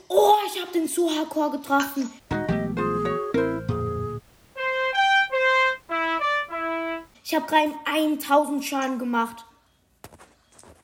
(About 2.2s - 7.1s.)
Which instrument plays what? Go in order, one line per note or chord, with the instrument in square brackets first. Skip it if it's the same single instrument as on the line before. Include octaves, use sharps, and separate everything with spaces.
[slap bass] D#1 C3 G#3 [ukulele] D#4 F#4 [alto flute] D#5
[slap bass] A#1 G#3 A3 [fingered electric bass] E3 F#3 B3 [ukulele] G4
[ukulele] F4 C5 [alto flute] G#4
[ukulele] F#4 C#5
[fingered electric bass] A1 [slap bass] C4 [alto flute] E4 [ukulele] A#4 C5
[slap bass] D1 A#2 [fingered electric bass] F2 [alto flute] G#4
[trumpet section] C5
G5
C5
E4
D5
E4